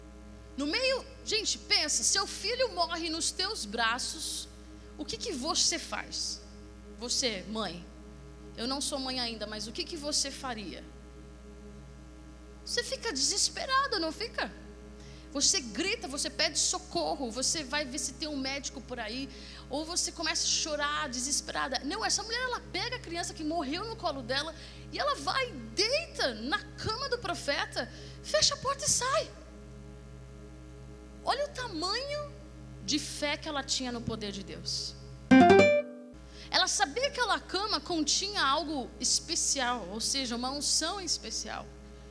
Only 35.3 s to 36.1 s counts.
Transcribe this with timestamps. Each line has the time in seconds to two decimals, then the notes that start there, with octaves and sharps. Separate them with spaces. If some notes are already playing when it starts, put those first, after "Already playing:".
35.31 C4
35.40 F4
35.50 G4
35.59 D5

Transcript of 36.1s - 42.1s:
Ela sabia que aquela cama continha algo especial, ou seja, uma unção especial.